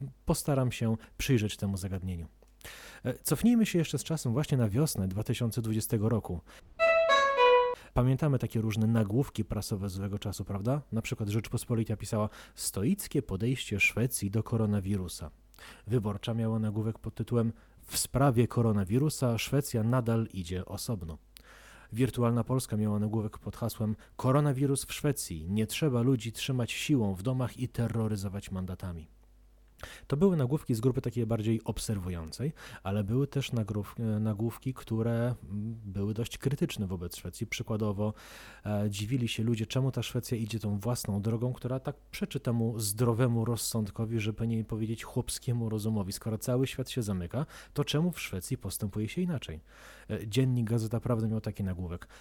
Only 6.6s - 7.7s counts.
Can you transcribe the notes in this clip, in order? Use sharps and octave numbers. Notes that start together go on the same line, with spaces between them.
E5
C#5
B4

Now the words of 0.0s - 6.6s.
Postaram się przyjrzeć temu zagadnieniu. E, cofnijmy się jeszcze z czasem właśnie na wiosnę 2020 roku.